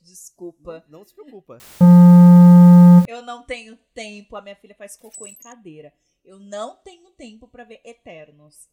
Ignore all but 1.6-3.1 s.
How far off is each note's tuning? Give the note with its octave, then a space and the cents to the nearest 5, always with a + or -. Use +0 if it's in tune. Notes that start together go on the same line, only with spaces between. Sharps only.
F3 +15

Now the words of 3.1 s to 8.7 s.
Eu não tenho tempo. A minha filha faz cocô em cadeira. Eu não tenho tempo pra ver Eternos.